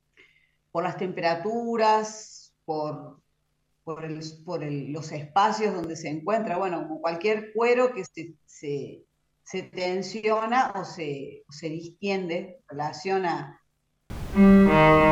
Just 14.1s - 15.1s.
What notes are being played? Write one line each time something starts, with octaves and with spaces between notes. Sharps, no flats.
G3
D#3